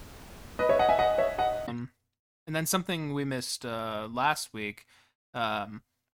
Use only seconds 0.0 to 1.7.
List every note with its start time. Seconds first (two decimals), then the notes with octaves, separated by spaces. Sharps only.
0.59 B4 D#5
0.69 C#5 E5
0.79 D#5 F#5
0.89 E5 G#5
0.99 D#5 F#5
1.18 C#5 E5
1.38 D#5 F#5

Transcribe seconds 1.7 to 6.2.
Um, and then something we missed uh, last week, um,